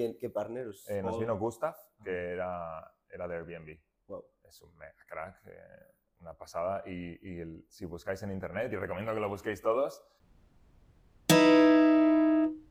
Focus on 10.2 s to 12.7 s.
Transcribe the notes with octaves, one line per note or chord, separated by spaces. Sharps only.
D#4 E4 B4